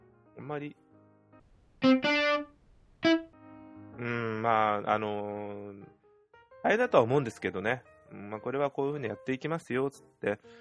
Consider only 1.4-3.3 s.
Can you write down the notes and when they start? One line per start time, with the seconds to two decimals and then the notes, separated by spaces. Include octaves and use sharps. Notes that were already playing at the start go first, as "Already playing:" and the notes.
1.84 C4
2.05 D4
3.05 E4